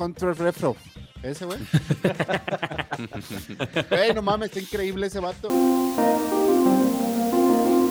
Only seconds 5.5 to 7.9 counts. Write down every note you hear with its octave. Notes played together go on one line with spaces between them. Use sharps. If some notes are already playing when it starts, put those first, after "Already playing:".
Already playing: C4 F4
A#3 D#4
D#4 G4
C4 F4
G3 C4
A#3
A#3
A#3
C4 F4
A#3 D#4
C4 F4